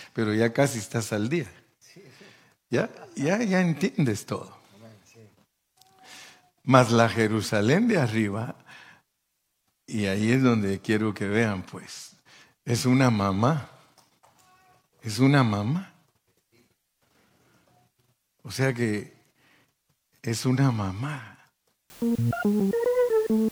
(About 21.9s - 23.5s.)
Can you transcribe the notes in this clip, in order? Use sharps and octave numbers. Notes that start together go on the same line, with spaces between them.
A#3
A#2
F5
G#3
G3
A#4
B4
A4
A3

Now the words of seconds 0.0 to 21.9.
pero ya casi estás al día. Ya, ya, ya entiendes todo. Mas la Jerusalén de arriba, y ahí es donde quiero que vean, pues, es una mamá. Es una mamá. O sea que es una mamá.